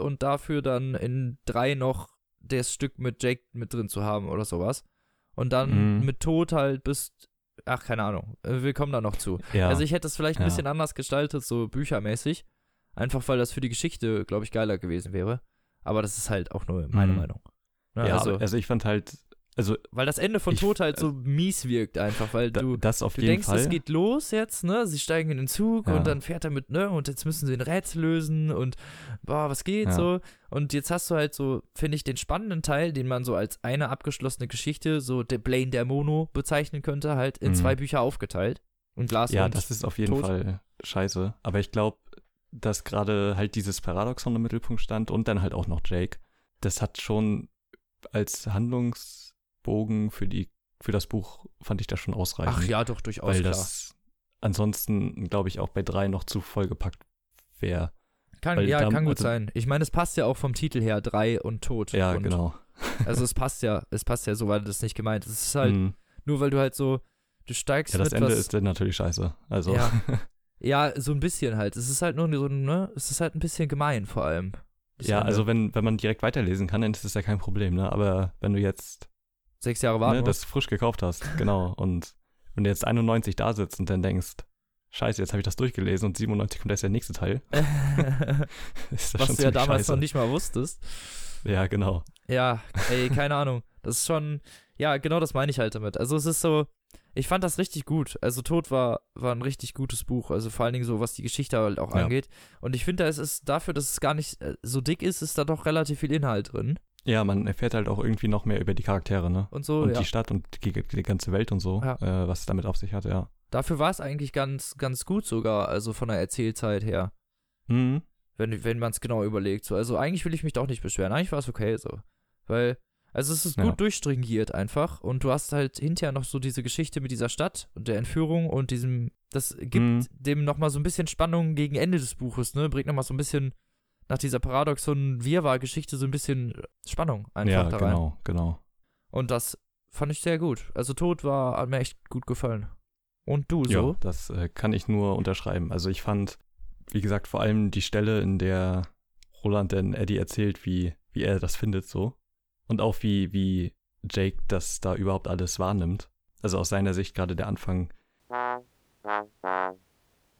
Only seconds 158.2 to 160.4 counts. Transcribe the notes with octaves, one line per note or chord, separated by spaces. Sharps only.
B2
G#2
F#2